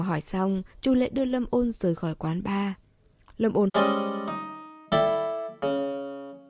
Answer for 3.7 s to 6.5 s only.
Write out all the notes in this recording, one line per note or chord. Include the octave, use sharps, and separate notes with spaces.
G3 G#3 C#4 C5 D5 D#5
D#4
E4 A4 D5 G5 B5 D6
C#3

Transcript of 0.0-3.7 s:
hỏi xong, Chu Lễ đưa Lâm Ôn rời khỏi quán bar. Lâm Ôn